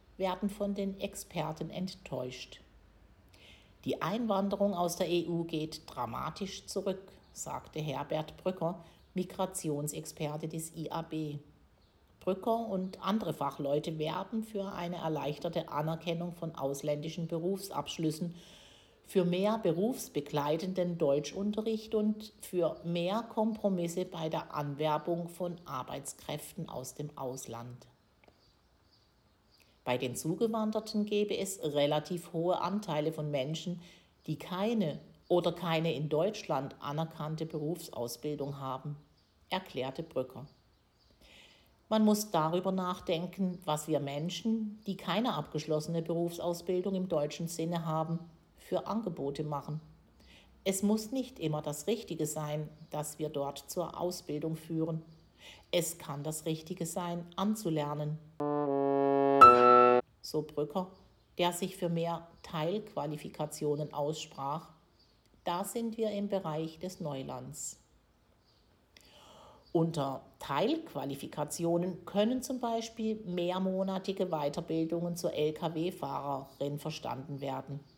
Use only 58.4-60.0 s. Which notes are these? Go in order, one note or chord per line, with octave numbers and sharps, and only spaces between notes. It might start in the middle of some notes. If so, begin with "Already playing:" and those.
Already playing: D3
C#3
B2 E6